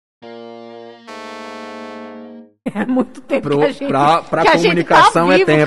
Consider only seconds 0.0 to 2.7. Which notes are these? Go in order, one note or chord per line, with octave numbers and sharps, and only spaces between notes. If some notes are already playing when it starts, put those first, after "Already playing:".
A#2 A#3
G#2 A3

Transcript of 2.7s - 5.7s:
É muito tempo Pro, que a gente. Pra, pra que comunicação tá vivo, é tempo.